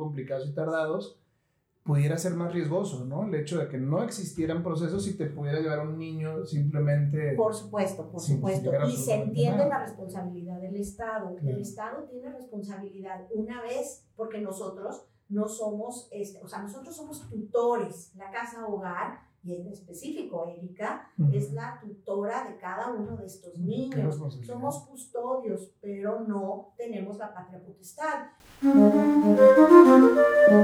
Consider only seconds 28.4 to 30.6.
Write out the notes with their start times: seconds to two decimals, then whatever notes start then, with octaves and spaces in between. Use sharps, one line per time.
28.62 C#4
28.76 G#3
28.92 D4
29.22 G#3
29.36 C5
29.56 D#4
29.69 F4
29.85 C4
30.02 A#4
30.15 D5
30.34 D5
30.49 G#3